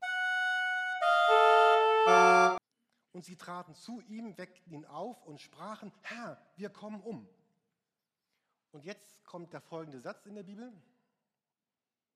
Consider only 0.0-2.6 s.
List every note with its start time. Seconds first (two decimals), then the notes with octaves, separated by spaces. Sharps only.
0.02 F#5
1.02 D#5 F5
1.30 A4
2.07 F#3 F5 D6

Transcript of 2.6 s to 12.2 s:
Und sie traten zu ihm, weckten ihn auf und sprachen, Herr, wir kommen um. Und jetzt kommt der folgende Satz in der Bibel.